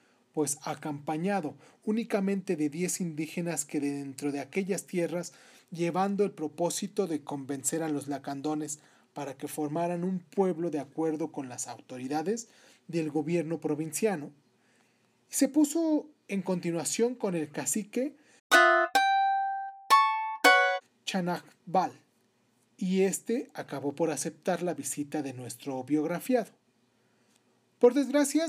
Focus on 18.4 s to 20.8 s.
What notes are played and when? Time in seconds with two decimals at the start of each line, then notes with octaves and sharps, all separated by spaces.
18.52 F4 E5 F#5 D#6
18.95 G5
19.90 A5 C#6
20.44 B4 C#5 F#5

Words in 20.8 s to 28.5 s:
Chanakbal, y éste acabó por aceptar la visita de nuestro biografiado. Por desgracia,